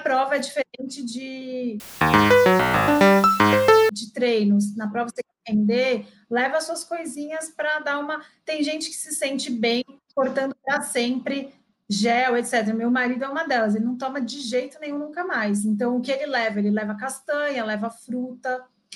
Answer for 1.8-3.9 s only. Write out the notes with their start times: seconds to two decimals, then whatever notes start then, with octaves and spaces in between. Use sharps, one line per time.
2.01 D#2
2.14 G#2
2.30 B4
2.46 F#3
2.59 B1
2.74 G#1
2.88 D4
3.01 G3
3.24 E6
3.40 G#2
3.53 C5
3.68 A4